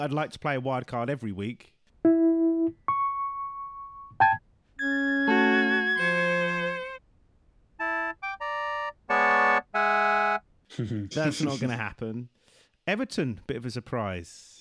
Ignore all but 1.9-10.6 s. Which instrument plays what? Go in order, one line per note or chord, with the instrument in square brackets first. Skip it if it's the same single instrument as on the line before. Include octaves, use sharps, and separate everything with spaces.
[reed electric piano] E4
C#6
G5 A5 G#6
[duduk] C#4 [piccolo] G#6 [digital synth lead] A6
[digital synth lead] A3 [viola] F#4
[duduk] F3 [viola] C5 [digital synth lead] C#7
[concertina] E4 A5
G5 D6
D5 A#5
G#3 B3 C#5 D5 A5 C#6
G#3 E5 F#5 G#5